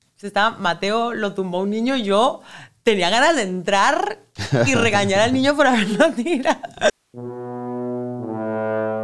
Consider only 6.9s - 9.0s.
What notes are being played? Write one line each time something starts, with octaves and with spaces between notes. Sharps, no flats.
B2
A2